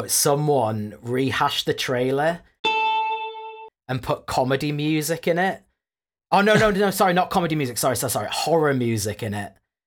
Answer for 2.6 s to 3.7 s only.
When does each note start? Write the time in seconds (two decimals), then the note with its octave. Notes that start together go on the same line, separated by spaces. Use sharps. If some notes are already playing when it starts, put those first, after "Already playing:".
2.65 A4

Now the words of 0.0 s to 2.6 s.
someone rehashed the trailer